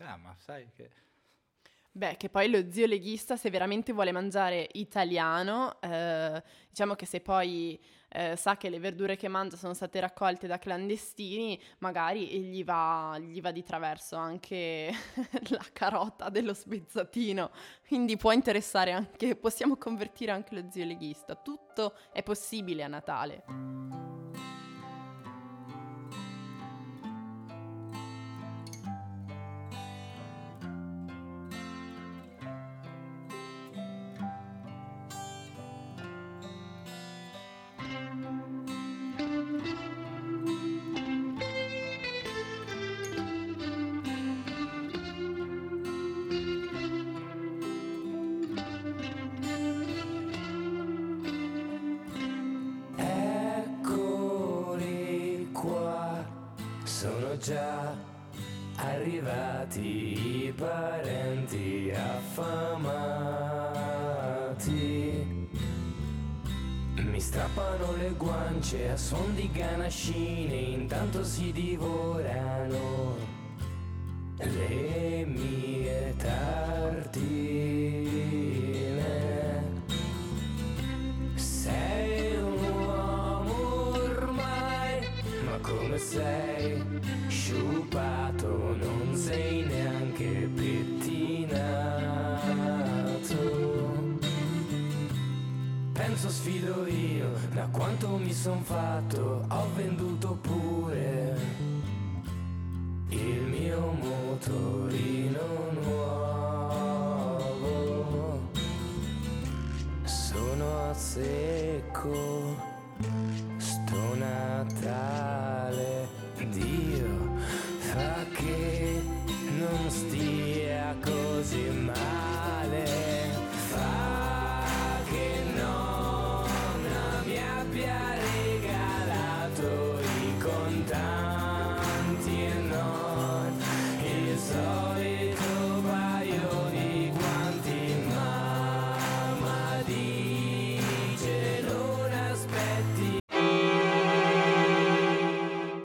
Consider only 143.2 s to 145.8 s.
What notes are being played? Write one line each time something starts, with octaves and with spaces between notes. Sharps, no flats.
E3 F3 E4 G4 G#4 C#5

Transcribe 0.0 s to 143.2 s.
"Ah, ma sai che Beh, che poi lo zio leghista, se veramente vuole mangiare italiano, eh, diciamo che se poi eh, sa che le verdure che mangia sono state raccolte da clandestini, magari gli va, gli va di traverso anche la carota dello spezzatino. Quindi può interessare anche, possiamo convertire anche lo zio leghista. Tutto è possibile a Natale. Arrivati i parenti affamati. Mi strappano le guance a suon di ganascine, intanto si divorano le mie tartine. Quanto mi son fatto, ho venduto pure il mio motorino nuovo. Sono a sé.